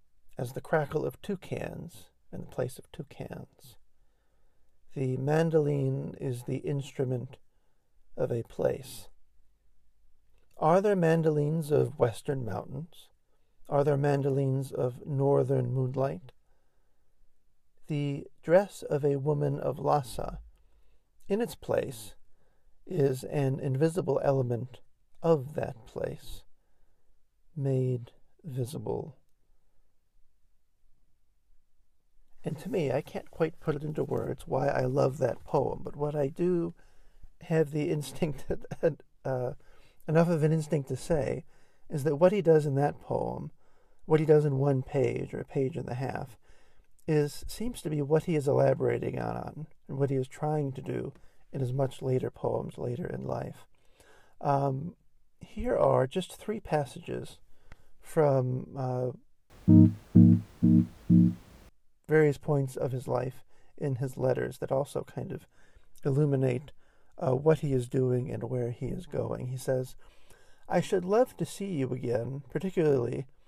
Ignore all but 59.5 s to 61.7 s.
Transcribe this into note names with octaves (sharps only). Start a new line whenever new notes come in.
G#2 F3 A#3 D#4
G#2 F3 A#3 D#4
G#2 F3 A#3 D#4
G#2 F3 A#3 D#4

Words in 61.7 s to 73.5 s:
various points of his life in his letters that also kind of illuminate uh, what he is doing and where he is going. He says, I should love to see you again, particularly